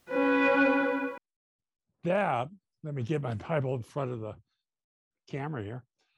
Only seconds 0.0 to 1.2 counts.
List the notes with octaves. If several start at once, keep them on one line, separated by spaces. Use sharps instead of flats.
C#4 B4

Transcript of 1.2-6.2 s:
That, let me get my Bible in front of the camera here.